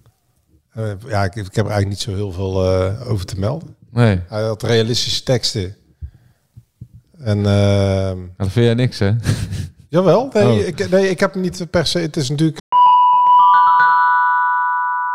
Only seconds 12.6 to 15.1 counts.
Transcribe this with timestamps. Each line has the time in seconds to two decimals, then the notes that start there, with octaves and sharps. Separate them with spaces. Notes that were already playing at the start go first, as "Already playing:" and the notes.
12.72 B5
12.86 A5
13.13 A5
13.27 B5
13.39 D6
13.54 F#6
13.67 E6
13.80 F#6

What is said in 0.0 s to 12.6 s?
Eh, ja, ik, ik heb er eigenlijk niet zo heel veel eh, over te melden. nee. Hij had realistische teksten. En Nou, dat vind jij niks, hè? Jawel, nee, Oh. ik, nee, ik heb niet per se. Het is natuurlijk.